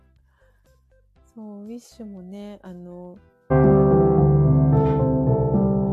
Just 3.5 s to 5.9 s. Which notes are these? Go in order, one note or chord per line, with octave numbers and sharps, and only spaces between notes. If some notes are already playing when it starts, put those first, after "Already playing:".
Already playing: D2 C3 G4 C5
G3 G4
E3 G4
D2
C3
C2 A4
C3 C5
C2 A4
G3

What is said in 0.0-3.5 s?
そう、ウィッシュもね、あの、